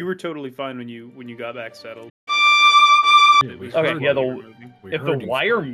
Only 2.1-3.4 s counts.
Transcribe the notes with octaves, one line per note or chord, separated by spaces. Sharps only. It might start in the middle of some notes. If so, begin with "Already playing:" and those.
D6
D6